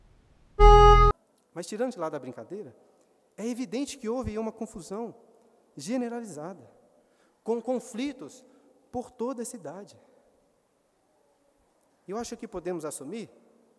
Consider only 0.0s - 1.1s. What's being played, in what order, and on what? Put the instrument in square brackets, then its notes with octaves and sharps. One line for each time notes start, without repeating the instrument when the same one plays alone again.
[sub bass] E1 [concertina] G#4